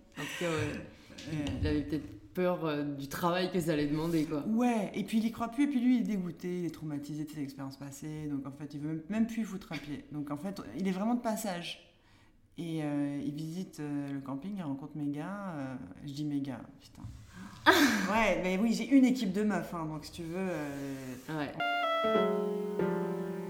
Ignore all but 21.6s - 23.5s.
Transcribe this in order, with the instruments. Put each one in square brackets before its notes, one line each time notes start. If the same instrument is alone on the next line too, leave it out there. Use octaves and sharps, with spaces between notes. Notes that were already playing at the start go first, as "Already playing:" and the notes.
Already playing: [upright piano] D4 [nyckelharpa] F5
[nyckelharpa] E5
[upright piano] A3
F#3 G#3
F3 G3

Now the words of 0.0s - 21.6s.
En tout cas, il avait peut-être peur du travail que ça allait demander, quoi. Ouais, et puis il y croit plus, et puis lui, il est dégoûté, il est traumatisé de ses expériences passées, donc en fait, il veut même, plus foutre un pied. Donc en fait, il est vraiment de passage. Et euh, il visite euh, le camping, il rencontre mes gars. Euh, je dis mes putain. ouais, mais oui, j'ai une équipe de meufs, hein, donc si tu veux, ouais.